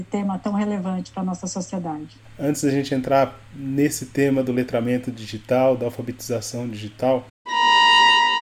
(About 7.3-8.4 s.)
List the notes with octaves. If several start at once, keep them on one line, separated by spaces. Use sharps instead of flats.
A#5 B5